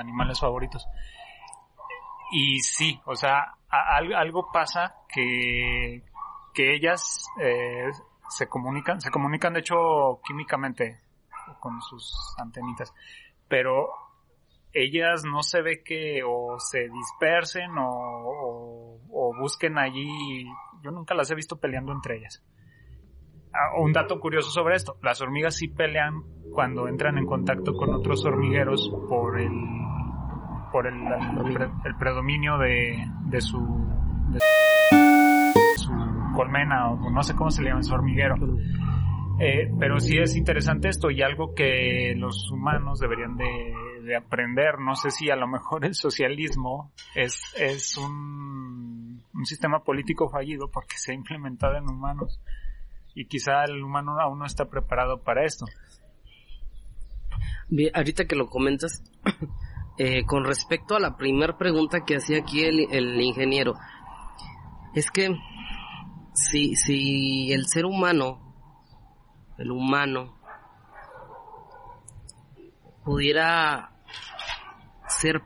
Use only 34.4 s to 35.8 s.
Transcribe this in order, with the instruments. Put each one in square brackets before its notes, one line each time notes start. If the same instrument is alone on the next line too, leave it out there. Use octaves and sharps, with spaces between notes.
[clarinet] D#5
[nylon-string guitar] D4 [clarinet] F#5
[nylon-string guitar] A#4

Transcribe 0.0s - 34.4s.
animales favoritos. Y sí, o sea, algo pasa que, que ellas eh, se comunican, se comunican de hecho químicamente con sus antenitas, pero ellas no se ve que o se dispersen o, o, busquen allí, yo nunca las he visto peleando entre ellas. Ah, un dato curioso sobre esto, las hormigas sí pelean cuando entran en contacto con otros hormigueros por el por el, predominio de, de su de